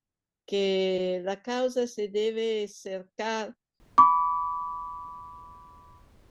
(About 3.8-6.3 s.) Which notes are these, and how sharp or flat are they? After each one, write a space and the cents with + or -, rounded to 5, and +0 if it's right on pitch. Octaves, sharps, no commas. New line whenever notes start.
B5 +0 D6 -30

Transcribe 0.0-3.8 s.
que la causa se debe cercar,